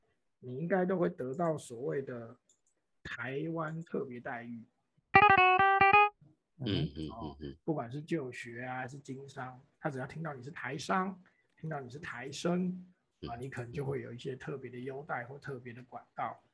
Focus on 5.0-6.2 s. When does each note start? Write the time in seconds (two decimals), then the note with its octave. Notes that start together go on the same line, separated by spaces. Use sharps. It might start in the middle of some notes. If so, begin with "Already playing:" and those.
5.15 G4
5.22 G#4
5.30 G4
5.38 F#4
5.59 G4
5.81 G4
5.93 G#4